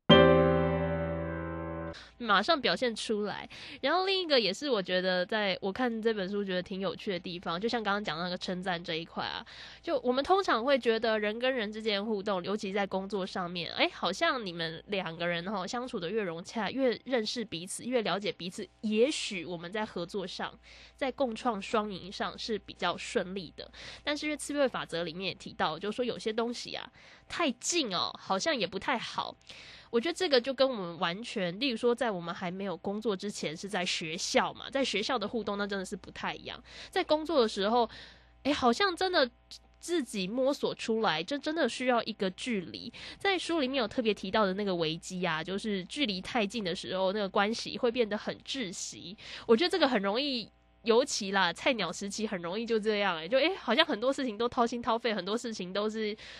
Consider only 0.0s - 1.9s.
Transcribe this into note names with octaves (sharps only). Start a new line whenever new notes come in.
E2 C4 G4 C5 D5 G7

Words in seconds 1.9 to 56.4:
马上表现出来。然后另一个也是我觉得，在我看这本书觉得挺有趣的地方，就像刚刚讲那个称赞这一块啊，就我们通常会觉得人跟人之间互动，尤其在工作上面，哎，好像你们两个人哈相处的越融洽，越认识彼此，越了解彼此，也许我们在合作上，在共创双赢上是比较顺利的。但是因为刺猬法则里面也提到，就是说有些东西啊太近哦，好像也不太好。我觉得这个就跟我们完全，例如说，在我们还没有工作之前，是在学校嘛，在学校的互动，那真的是不太一样。在工作的时候，哎，好像真的自己摸索出来，这真的需要一个距离。在书里面有特别提到的那个危机啊，就是距离太近的时候，那个关系会变得很窒息。我觉得这个很容易。尤其啦，菜鸟时期很容易就这样哎，就哎，好像很多事情都掏心掏肺，很多事情都是